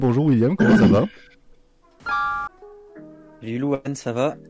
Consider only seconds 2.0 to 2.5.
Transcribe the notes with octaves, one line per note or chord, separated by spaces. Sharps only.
G#5 D6 F6